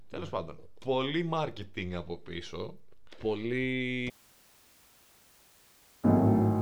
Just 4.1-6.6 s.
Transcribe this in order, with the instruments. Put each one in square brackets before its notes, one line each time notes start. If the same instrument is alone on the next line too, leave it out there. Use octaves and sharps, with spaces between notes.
[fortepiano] G#1 A2 F#3